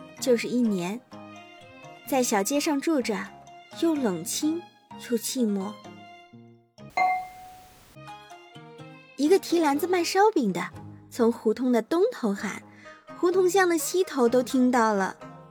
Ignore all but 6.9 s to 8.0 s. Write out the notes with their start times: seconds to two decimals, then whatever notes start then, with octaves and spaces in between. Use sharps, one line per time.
6.97 F#5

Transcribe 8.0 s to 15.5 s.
一个提篮子卖烧饼的，从胡同的东头喊，胡同巷的西头都听到了。